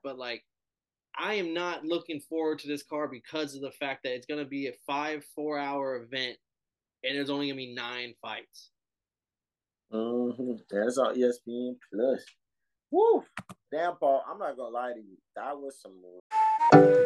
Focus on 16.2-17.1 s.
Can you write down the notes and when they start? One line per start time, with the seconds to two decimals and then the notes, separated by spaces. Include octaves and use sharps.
16.33 A5
16.60 A#5
16.72 D3 G3 B4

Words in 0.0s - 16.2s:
But like I am not looking forward to this card because of the fact that it's gonna be a five, four hour event and there's only gonna be nine fights. Mm-hmm. That's on ESPN Plus. Woo! Damn, Paul. I'm not gonna lie to you. That was some.